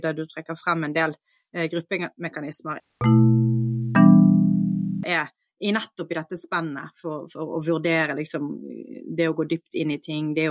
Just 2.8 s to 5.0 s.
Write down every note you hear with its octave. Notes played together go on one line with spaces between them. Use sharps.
B2 A3 E4
E3 G3 B3 D4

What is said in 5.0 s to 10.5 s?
er i nettopp i dette spennet for, for å vurdere liksom, det å gå dypt inn i ting, det